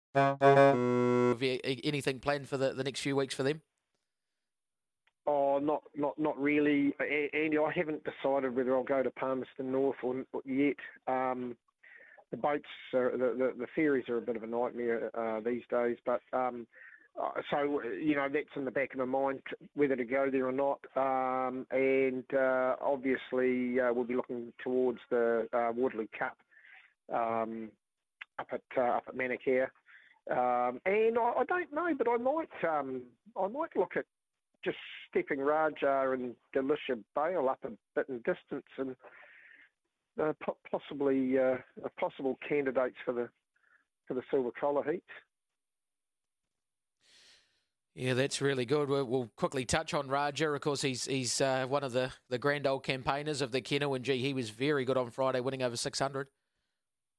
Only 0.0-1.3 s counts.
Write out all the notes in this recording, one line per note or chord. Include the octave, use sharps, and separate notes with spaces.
C#3
C#3
C#3
B2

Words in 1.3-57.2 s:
Have you anything planned for the, the next few weeks for them? Oh, not not not really, Andy. I haven't decided whether I'll go to Palmerston North or, yet. Um, the boats, are, the, the, the ferries are a bit of a nightmare uh, these days. But um, uh, so you know that's in the back of my mind whether to go there or not. Um, and uh, obviously uh, we'll be looking towards the uh, Waterloo Cup um, up at uh, up at Manukau. Um, and I, I, don't know, but I might um, I might look at just stepping Raja and Delisha Bale up a bit in distance and uh, possibly uh, possible candidates for the for the silver collar heats. Yeah, that's really good. We'll, quickly touch on Raja. Of course, he's he's uh, one of the, the grand old campaigners of the kennel, and gee, he was very good on Friday, winning over six hundred.